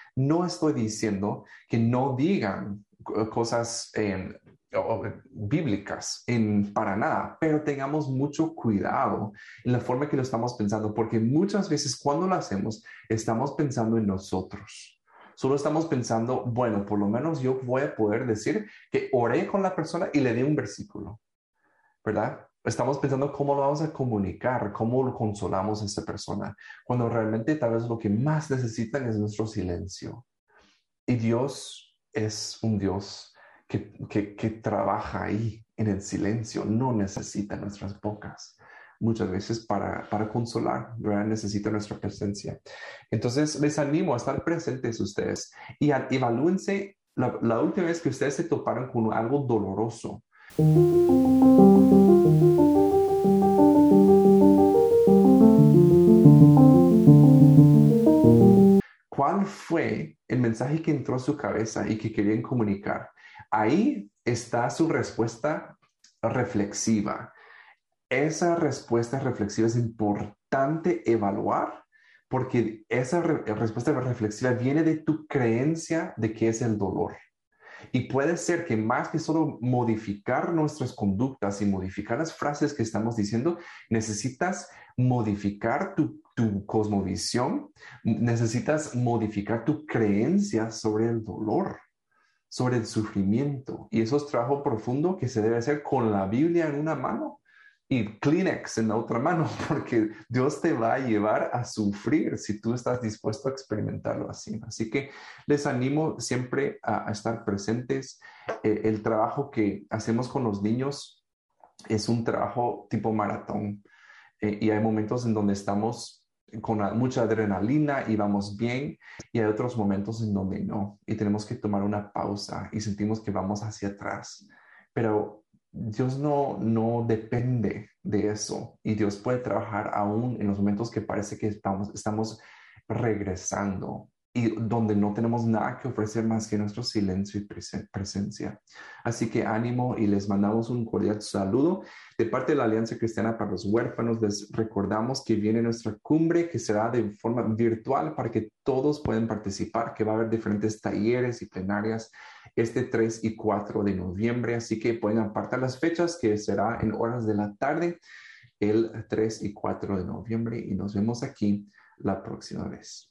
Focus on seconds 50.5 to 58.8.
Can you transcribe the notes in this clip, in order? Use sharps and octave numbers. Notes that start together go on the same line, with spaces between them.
D#3
F4
F4
C4
C4
C4
G3
C4
G3
F4
D#3
F4
D4
G4
G4
G4
G3
G4
D4
D4
G3
G4
G3
D4
G4
A#4
A#4
G3
C4
A3
D3
F3
F3
A3
D3
D3
C4
F3
A3
D3
C4
D3
D3
A3
A#3
D#4
A#2
G3
G3